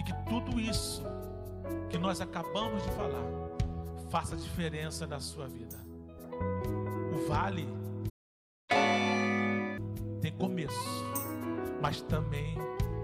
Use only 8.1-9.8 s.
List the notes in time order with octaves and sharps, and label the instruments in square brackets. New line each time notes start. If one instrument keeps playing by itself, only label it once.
[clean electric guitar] G#2 B3 [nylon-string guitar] C#4 F#4 G#4 [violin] D5 [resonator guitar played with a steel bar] F5 A5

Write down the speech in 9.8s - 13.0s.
tem começo, mas também